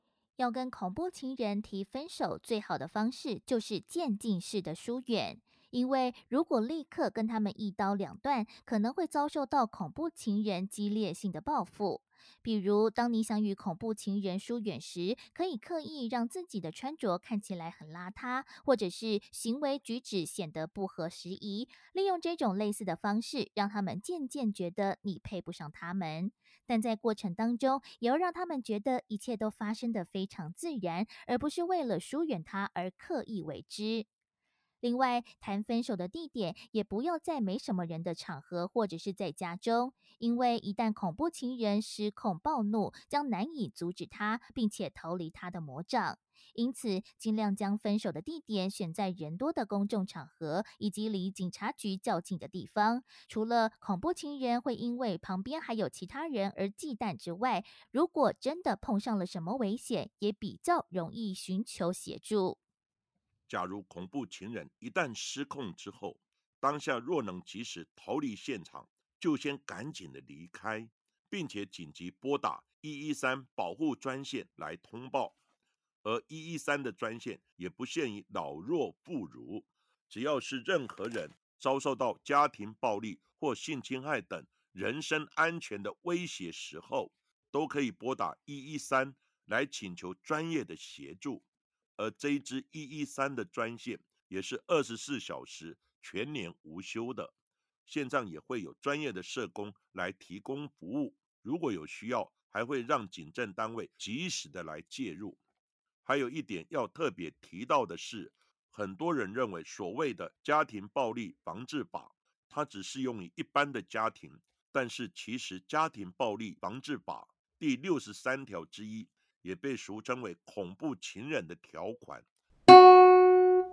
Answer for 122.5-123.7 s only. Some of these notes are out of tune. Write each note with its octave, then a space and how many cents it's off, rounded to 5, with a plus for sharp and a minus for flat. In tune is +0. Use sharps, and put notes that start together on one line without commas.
F#4 -15